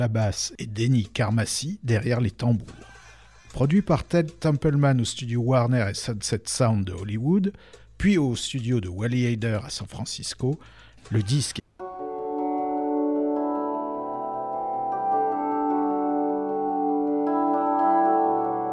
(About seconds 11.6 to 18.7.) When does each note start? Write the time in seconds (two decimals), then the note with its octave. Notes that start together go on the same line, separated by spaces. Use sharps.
11.79 F#3 F#4
11.99 D3
12.18 D3
12.38 F#3
12.58 D3
12.77 D3
12.97 F#3
13.16 A3
13.36 E3 E4
13.55 A3
13.74 A3
13.94 C3
14.14 C3
14.34 C3
14.53 E3
14.73 C3
14.92 G3 G4
15.12 D3 G4
15.31 D3 A4
15.51 D3 G4
15.70 G3 F#4
15.90 D3
16.09 D3
16.29 G3
16.49 D3
16.69 D3
16.89 G3
17.07 D3
17.27 G3 E4
17.47 D3
17.53 D4
17.66 G3
17.79 E4
17.86 G3
18.05 A3 F#4
18.24 B2
18.44 F#3